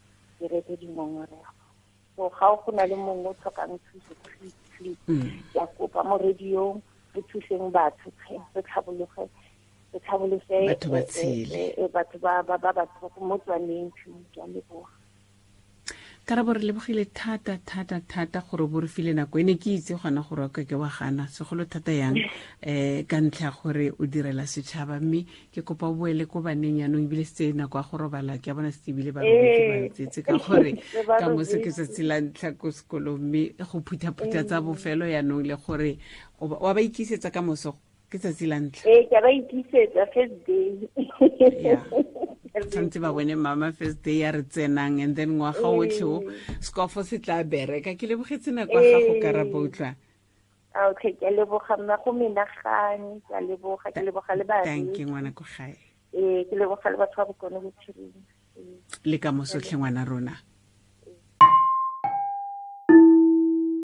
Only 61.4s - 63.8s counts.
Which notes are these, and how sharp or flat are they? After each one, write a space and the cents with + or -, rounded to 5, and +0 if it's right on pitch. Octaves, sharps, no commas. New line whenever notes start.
C6 +15
G5 +40
E4 -15